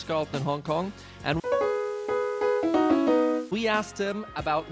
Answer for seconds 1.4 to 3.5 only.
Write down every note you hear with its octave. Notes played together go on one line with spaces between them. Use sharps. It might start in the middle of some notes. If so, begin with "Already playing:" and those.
B4
C#5
G#4 B4
G#4 B4
G#4 B4
E4
D#4 F#4
C#4 E4
B3 D#4